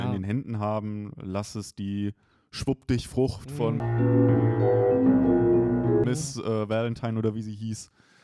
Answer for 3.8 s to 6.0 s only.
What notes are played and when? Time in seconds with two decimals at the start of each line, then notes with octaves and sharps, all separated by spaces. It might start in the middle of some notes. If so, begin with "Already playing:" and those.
Already playing: A#1 A#2
3.97 A#3 C#4 F#4 B4
4.28 A2 D4
4.60 G4 B4 D#5 F#5
4.91 A2 C4
5.06 B1 B2
5.22 A#1 A#2 F4 A#4 D#5
5.52 A#1 A#2 B3
5.83 A#2 E4 G#4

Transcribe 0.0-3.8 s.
in den Händen haben, lass es die Schwupp dich Frucht von Mhm.